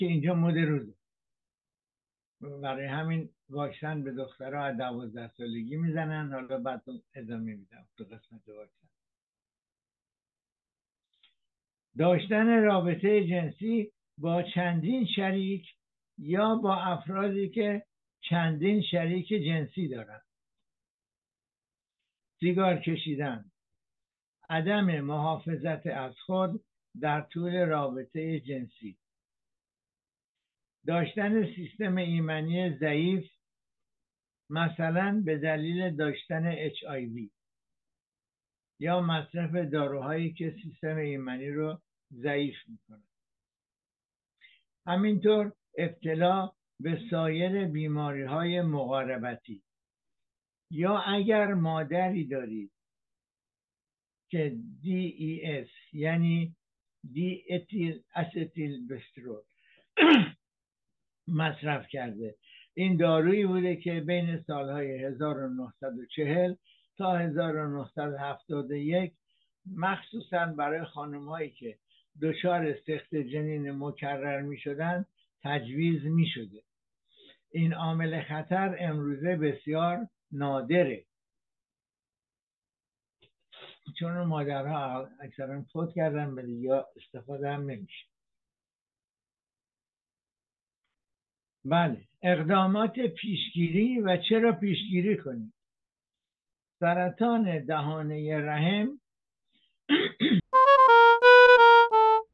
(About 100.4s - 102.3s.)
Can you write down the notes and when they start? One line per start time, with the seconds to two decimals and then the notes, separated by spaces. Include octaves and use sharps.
100.54 C5
100.66 C#5
100.77 C5
100.89 A#4
101.23 B4
101.47 B4
101.58 A#4
101.92 A4